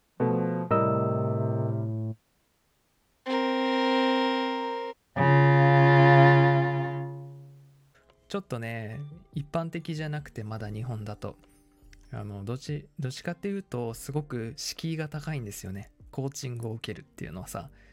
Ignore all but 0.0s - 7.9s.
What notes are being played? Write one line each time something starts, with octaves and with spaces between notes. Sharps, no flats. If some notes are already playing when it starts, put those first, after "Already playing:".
B2 F3 A3
A2 C3 G3 A#4 D#5 E6
C4 A#4
C#3 F4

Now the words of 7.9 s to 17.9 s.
ちょっとね一般的じゃなくてまだ日本だと。あのどっちどっちかっていうとすごく敷居が高いんですよね。コーチングを受けるっていうのはさ